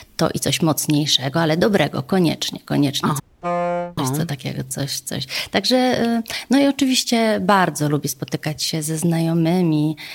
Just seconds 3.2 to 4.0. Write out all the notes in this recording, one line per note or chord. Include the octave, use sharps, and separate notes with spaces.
F3